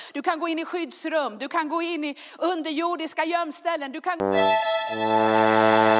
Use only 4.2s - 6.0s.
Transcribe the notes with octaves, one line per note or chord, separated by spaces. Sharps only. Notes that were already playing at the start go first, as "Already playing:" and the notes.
Already playing: G2
E5 A5
E5 A5
A2 E5 A5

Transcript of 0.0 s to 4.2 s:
Du kan gå in i skyddsrum, du kan gå in i underjordiska gömställen, du kan